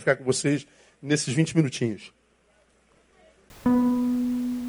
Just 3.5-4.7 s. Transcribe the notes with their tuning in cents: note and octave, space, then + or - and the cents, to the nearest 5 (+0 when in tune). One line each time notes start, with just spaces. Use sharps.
B3 +0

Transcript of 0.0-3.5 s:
ficar com vocês nesses 20 minutinhos.